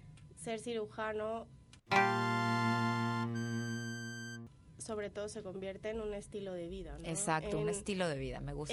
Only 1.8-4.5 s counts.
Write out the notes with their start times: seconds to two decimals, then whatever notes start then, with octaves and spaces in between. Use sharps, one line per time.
1.91 A#2 G3 G4 F5 A5 C6
3.35 G6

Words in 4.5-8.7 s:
sobre todo se convierte en un estilo de vida, ¿no? Exacto, un estilo de vida, me gusta.